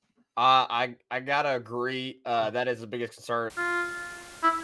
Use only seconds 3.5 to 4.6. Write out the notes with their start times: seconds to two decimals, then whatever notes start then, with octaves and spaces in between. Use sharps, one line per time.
3.57 F4
4.43 E4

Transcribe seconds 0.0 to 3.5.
Uh, I I gotta agree. Uh, that is the biggest concern,